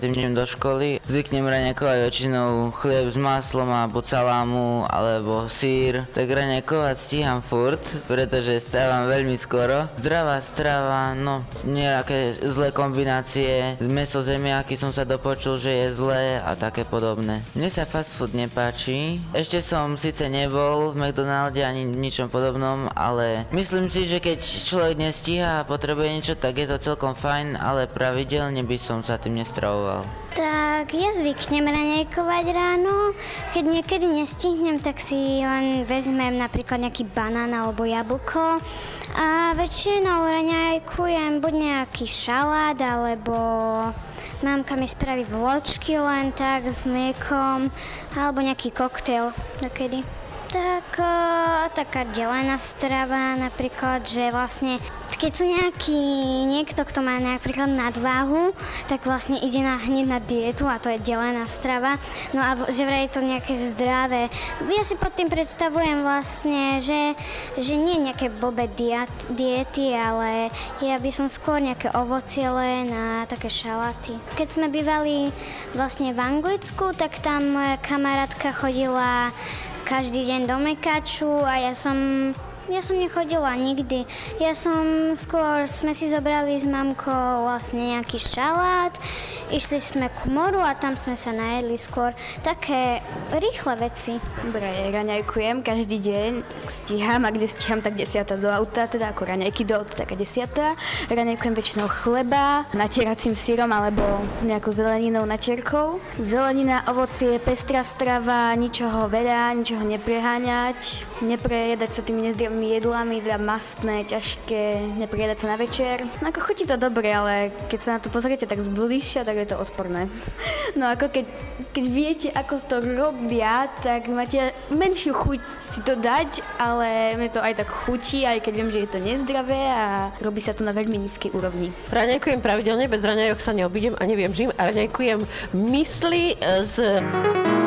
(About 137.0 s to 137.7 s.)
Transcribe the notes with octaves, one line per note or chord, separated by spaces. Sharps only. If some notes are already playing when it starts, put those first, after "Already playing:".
Already playing: G#2 D#3 F#3
F#4
G#4
F#4
A#2 G#3 E4